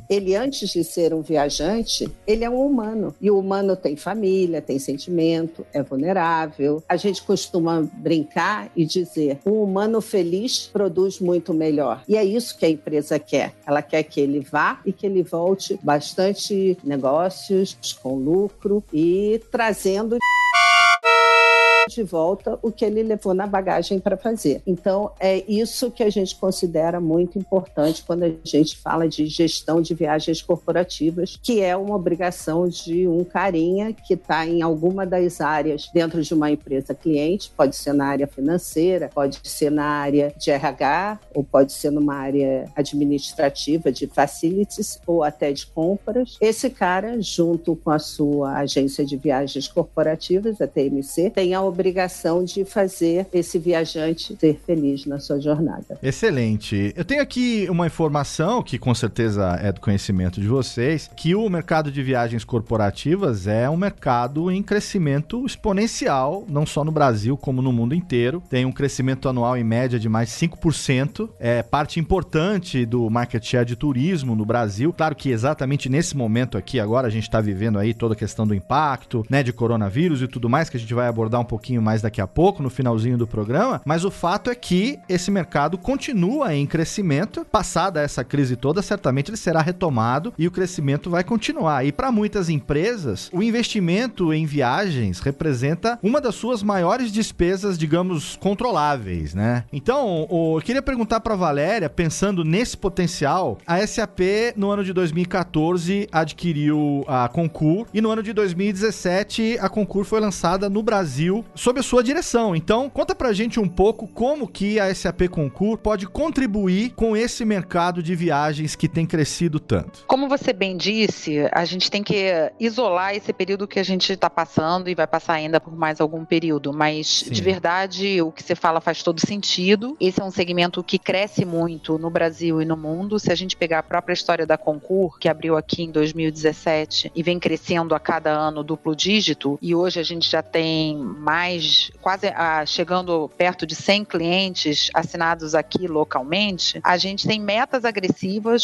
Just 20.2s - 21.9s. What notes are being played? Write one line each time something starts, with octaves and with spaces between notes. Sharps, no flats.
B5
F5 C#6 D6 F6 F#6
A#4 E5 E6